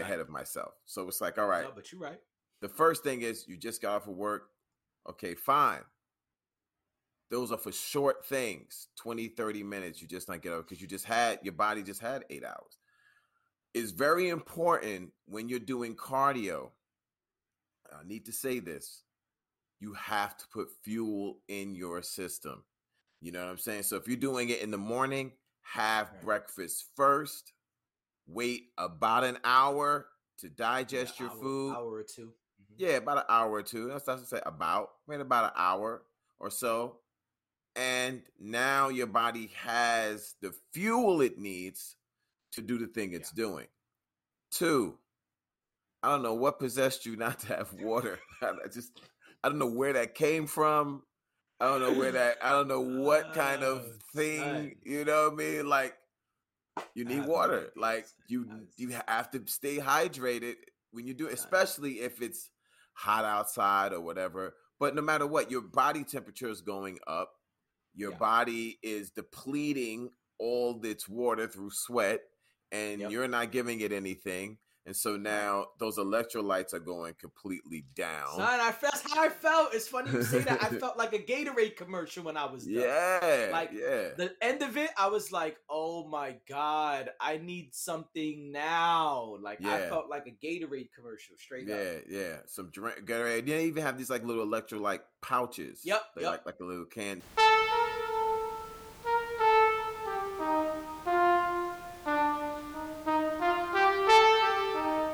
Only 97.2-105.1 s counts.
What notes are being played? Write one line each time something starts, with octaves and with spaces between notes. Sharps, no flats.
A4
A#4
A4
A#4
A4
G4
D#4
F4
D4
D#4
D#4
F4
G4
A4
G4
D#4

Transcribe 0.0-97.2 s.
ahead of myself. So it's like, all right, No, but you're right. the first thing is you just got off of work. Okay, fine. Those are for short things 20, 30 minutes. You just not get up because you just had your body just had eight hours. It's very important when you're doing cardio. I need to say this you have to put fuel in your system. You know what I'm saying? So if you're doing it in the morning, have Right. breakfast first, wait about an hour to digest your hour- food. hour or 2 Mhm. Yeah, about an hour or two. That's that's to say about. Wait about an hour or so. And now your body has the fuel it needs to do the thing it's Yeah. doing. Two, I don't know what possessed you not to have water. I just I don't know where that came from. I don't know where that I don't know what kind of ah, thing, you know what I mean? Like you need water. Like you you have to stay hydrated when you do it, especially if it's hot outside or whatever. But no matter what, your body temperature is going up. Your Yeah. body is depleting all its water through sweat, and Yep. you're not giving it anything. And so now those electrolytes are going completely down. Son, I felt that's how I felt. It's funny you say that. I felt like a Gatorade commercial when I was done. yeah, Like, yeah, The end of it, I was like, "Oh my god, I need something now!" Like I felt like a Gatorade commercial, straight up. yeah, yeah. Some drink. Gatorade. They even have these like little electrolyte pouches. Yep, They yep. like like a little can.